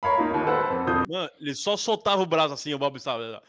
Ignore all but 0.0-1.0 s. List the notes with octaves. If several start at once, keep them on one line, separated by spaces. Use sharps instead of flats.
A#4 C#5 F5 B5
A#3 D#4 F4
D#2
A4 B4 C5 F#5
F2
E1 F2 F4 D#6 G6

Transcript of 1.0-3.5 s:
Mano, ele só soltava o braço assim, o Bob Sap.